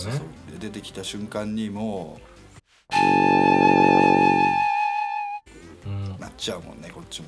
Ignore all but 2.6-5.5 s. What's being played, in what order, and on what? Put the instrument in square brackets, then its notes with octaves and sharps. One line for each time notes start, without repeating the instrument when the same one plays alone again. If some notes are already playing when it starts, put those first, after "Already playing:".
[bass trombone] F#1 [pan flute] G#5 [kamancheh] A5